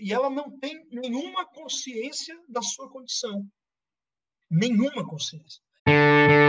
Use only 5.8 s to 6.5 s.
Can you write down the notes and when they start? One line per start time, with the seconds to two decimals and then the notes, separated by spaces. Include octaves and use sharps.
5.87 D3 A4
6.29 D3